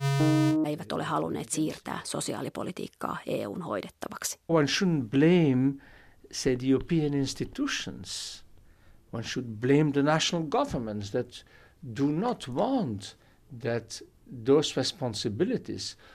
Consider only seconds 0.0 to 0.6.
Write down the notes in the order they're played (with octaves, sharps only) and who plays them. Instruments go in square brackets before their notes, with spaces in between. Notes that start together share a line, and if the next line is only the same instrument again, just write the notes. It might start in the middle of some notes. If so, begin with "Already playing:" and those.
Already playing: [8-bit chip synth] C#3
[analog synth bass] D#3